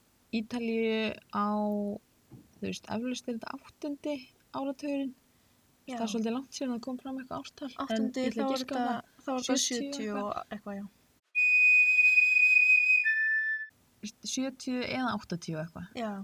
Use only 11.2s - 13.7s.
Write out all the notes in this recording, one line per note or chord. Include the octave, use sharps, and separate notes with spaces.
D#7
A6